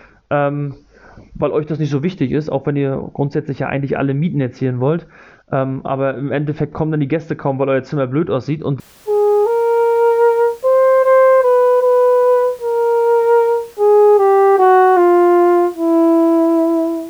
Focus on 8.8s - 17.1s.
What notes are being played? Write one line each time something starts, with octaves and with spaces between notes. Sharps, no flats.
G#4
A#4
C5
C5
B4
B4
A#4
G#4
G4
F#4
F4
E4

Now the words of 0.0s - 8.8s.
ähm, weil euch das nicht so wichtig ist, auch wenn ihr grundsätzlich ja eigentlich alle Mieten erzielen wollt. Ähm, aber im Endeffekt kommen dann die Gäste kaum, weil euer Zimmer blöd aussieht und